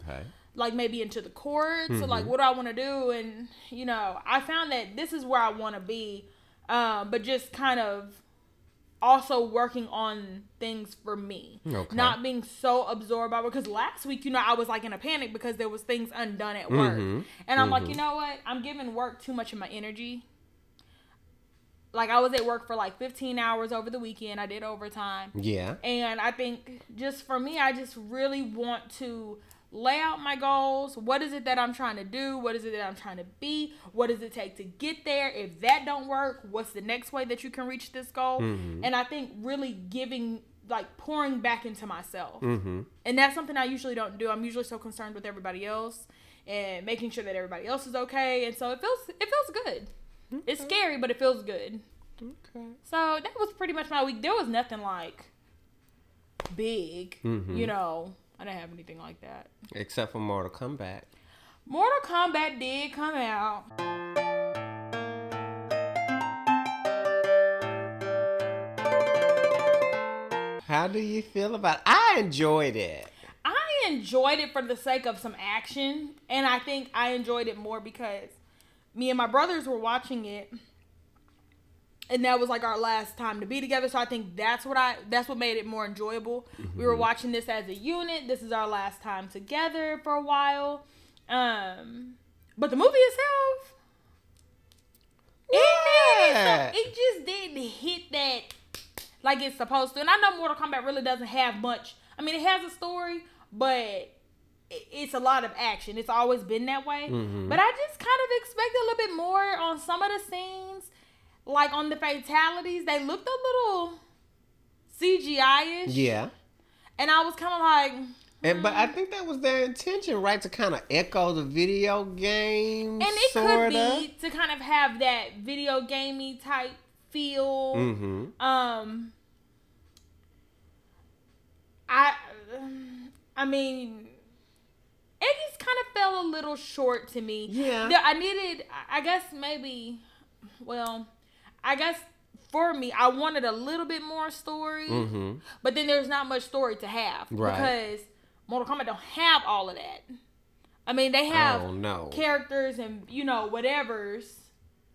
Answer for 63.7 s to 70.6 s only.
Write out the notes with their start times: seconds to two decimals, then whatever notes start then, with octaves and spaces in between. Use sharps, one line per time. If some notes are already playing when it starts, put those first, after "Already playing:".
Already playing: A2
63.78 F3
64.16 F3 D5
64.55 A2
64.93 A#3
65.32 A2
65.70 A2 D#5
65.96 F5
66.08 C4
66.21 A#5
66.47 C4 A5
66.66 G5
66.85 G3 D#5
67.05 D5
67.24 G3 D5
67.62 A2
68.01 G3
68.40 A2
68.78 A3 C5
68.85 D5
68.92 C5
69.00 D5
69.06 C5
69.14 F3 D5
69.22 C5
69.29 D5
69.37 C5
69.43 D5
69.51 C5
69.54 F3 D5
69.67 C5
69.73 D5
69.82 C5
69.93 A3
70.31 F3 A#4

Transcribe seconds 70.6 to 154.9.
How do you feel about? it? I enjoyed it. I enjoyed it for the sake of some action, and I think I enjoyed it more because me and my brothers were watching it, and that was like our last time to be together. So I think that's what I that's what made it more enjoyable. We were watching this as a unit. This is our last time together for a while. Um, but the movie itself, it, Yeah. didn't- it just didn't hit that like it's supposed to. And I know Mortal Kombat really doesn't have much. I mean, it has a story, but it's a lot of action. It's always been that way. Mhm. But I just kind of expected a little bit more on some of the scenes, like on the fatalities. They looked a little CGI ish. Yeah. And I was kind of like, And but I think that was their intention, right? To kind of echo the video game. and it sorta. could be to kind of have that video gamey type feel. Mm-hmm. Um, I, I mean, it just kind of fell a little short to me. Yeah. I needed, I guess maybe, well, I guess for me, I wanted a little bit more story, Mm-hmm. but then there's not much story to have Right. because Mortal Kombat don't have all of that. I mean, they have Oh no. characters and you know whatever's